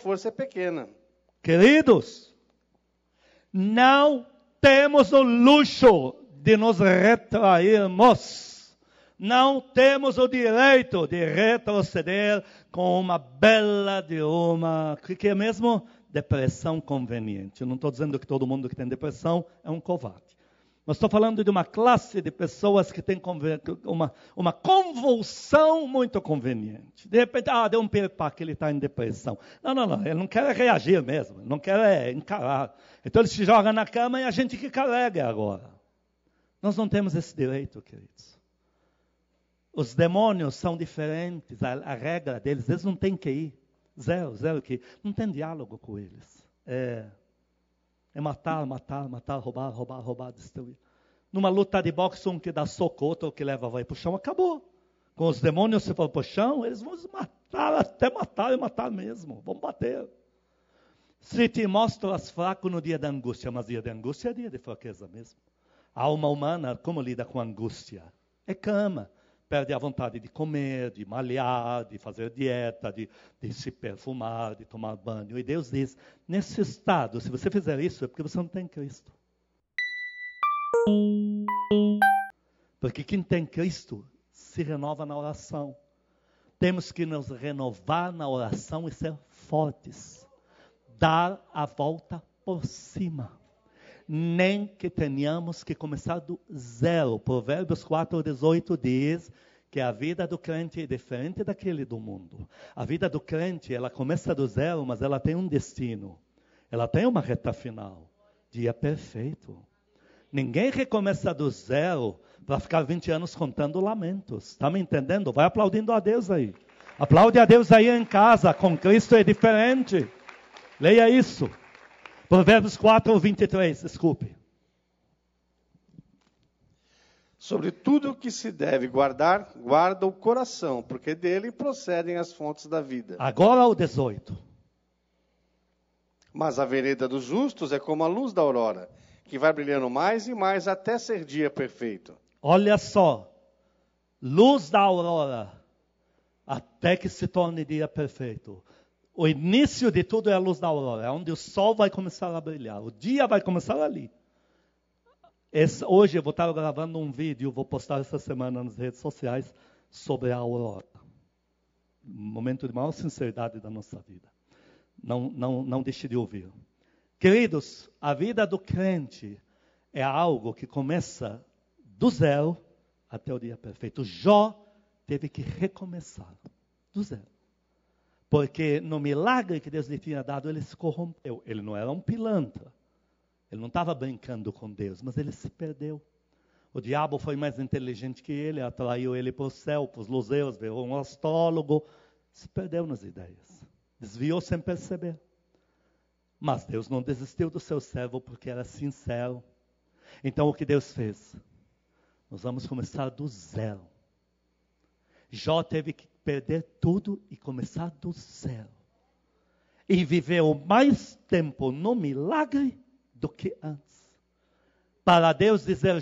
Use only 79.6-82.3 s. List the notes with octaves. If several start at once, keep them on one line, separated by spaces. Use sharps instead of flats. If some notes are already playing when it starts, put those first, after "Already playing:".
B6
D6
A#4
G#3
B5
G#3
G5